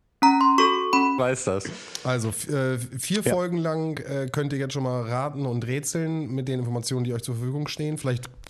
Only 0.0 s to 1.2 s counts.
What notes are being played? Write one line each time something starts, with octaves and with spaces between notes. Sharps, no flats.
C#4 A#5
C6
F#4 A4 C#6
C#4 B5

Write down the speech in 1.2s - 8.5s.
weiß das. Also äh, vier Ja. Folgen lang äh, könnt ihr jetzt schon mal raten und rätseln mit den Informationen, die euch zur Verfügung stehen. Vielleicht